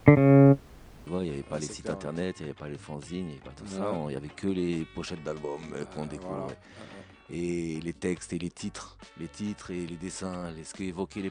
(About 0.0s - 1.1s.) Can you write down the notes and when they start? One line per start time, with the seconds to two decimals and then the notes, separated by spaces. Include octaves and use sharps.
0.08 D3
0.17 C#3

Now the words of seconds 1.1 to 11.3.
vois. Il n'y avait pas les sites clair. Internet, il n'y avait pas les fanzines, il n'y avait pas tout ça. Il n'y avait que les pochettes d'albums euh, qu'on découvrait. voilà. Et les textes et les titres, les titres et les dessins, les, ce qu'évoquaient les